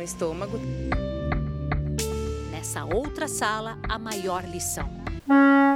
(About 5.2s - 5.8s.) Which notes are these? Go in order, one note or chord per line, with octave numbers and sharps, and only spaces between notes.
C#4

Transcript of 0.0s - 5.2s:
estômago. Nessa outra sala, a maior lição.